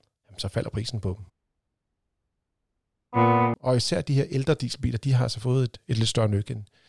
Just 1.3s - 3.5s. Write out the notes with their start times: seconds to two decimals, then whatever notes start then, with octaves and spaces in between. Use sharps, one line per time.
3.14 A#2 B3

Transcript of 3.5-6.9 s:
Og især de her ældre dieselbiler, de har altså fået et, et lidt større nyk end,